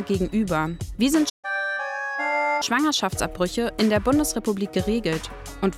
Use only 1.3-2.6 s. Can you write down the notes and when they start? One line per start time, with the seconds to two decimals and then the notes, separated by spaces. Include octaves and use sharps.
1.44 D5 G5
1.79 C#5 G#5
2.19 D4 F5